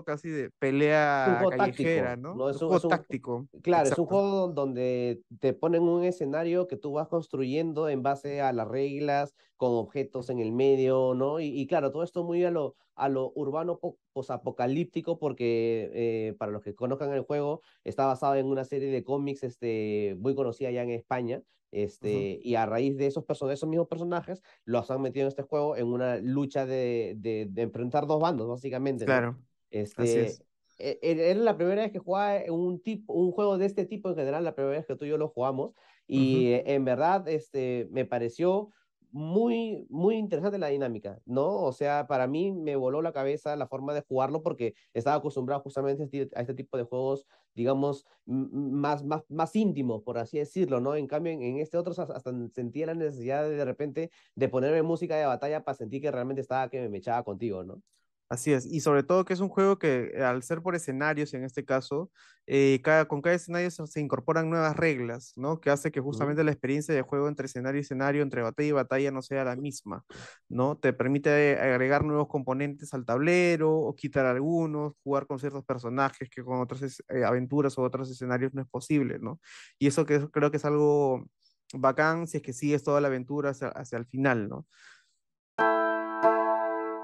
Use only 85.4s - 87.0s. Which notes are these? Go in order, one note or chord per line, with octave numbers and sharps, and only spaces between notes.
A3 E4 G5
A3 E4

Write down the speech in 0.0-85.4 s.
casi de pelea callejera, ¿no? Es un juego táctico. Claro, es un juego donde te ponen un escenario que tú vas construyendo en base a las reglas, con objetos en el medio, ¿no? Y, claro, todo esto muy a lo, a lo urbano posapocalíptico, porque eh, para los que conozcan el juego, está basado en una serie de cómics este, muy conocida ya en España, este, Y a raíz de esos, esos mismos personajes, los han metido en este juego en una lucha de, de, enfrentar dos bandos, básicamente. Claro. Este, e, e, Era la primera vez que jugaba un, tipo, un juego de este tipo en general, la primera vez que tú y yo lo jugamos. Y en verdad este, me pareció muy, muy interesante la dinámica, ¿no? O sea, para mí me voló la cabeza la forma de jugarlo porque estaba acostumbrado justamente a este, este tipo de juegos, digamos, más, más, más íntimos, por así decirlo, ¿no? En cambio, en, este otro hasta sentía la necesidad de, de repente de ponerme música de batalla para sentir que realmente estaba que me echaba contigo, ¿no? Así es, y sobre todo que es un juego que eh, al ser por escenarios en este caso, eh, cada, con cada escenario se, incorporan nuevas reglas, ¿no? Que hace que justamente la experiencia de juego entre escenario y escenario, entre batalla y batalla no sea la misma, ¿no? Te permite agregar nuevos componentes al tablero o quitar algunos, jugar con ciertos personajes que con otras eh, aventuras o otros escenarios no es posible, ¿no? Y eso que creo que es algo bacán si es que sigues toda la aventura hacia, hacia el final, ¿no?